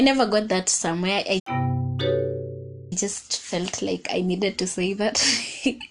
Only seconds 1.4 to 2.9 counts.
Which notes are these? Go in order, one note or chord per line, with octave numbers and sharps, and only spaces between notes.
G2 C3 B3 E4 G5
D#4 F#4 G4 A4 B4 C#5